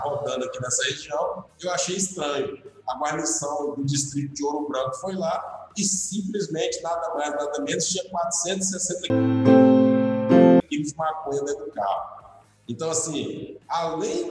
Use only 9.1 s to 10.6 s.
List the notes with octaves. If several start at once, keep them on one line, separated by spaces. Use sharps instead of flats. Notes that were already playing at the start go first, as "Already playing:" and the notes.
Already playing: A2 A3 C4 C5
C3 A3 C4 C5
C3 F3 A3 C5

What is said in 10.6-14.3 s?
quilos de maconha dentro do carro. Então, assim, além